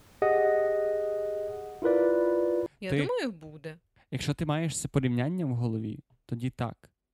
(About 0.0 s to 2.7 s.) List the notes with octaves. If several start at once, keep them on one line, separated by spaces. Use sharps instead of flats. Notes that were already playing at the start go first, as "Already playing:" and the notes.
G4 G#4 D#5 F#5
E4 F4 A#4 B4 D5